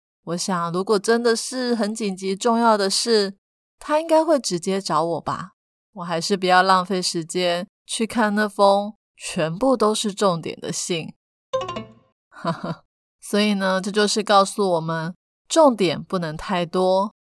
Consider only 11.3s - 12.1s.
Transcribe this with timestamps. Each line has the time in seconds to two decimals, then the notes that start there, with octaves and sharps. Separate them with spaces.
11.54 C5
11.61 F#4
11.69 F4
11.76 A3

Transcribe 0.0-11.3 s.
我想，如果真的是很紧急重要的事，他应该会直接找我吧？我还是不要浪费时间去看那封全部都是重点的信。